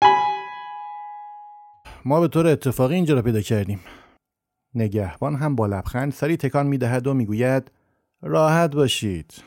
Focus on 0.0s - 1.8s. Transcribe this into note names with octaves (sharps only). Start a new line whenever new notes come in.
G#5 B5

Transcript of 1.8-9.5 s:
ما به طور اتفاقی اینجا را پیدا کردیم. نگهبان هم با لبخند سری تکان می دهد و می‌گوید راحت باشید.